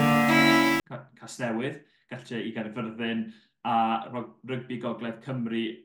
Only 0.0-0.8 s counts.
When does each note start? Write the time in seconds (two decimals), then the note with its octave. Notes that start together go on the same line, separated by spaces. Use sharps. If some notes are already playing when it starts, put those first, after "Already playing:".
Already playing: D3 A#3
0.27 C#4 E4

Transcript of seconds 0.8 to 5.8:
Casnewydd, gatre i Gerfyrddin, a rygbi Gogledd Cymru